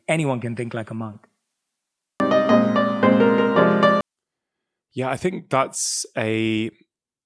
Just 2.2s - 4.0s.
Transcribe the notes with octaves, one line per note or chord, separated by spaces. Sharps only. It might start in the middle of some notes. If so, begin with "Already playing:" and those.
Already playing: G#2 G3 C4 D#4 D5
D#5
A#2 G#3 C4 D#5
D5
A#2 G#3 C4 C5
A#4
A#4
C3 F3 G#3 D5
D5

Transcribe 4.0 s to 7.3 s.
Yeah, I think that's a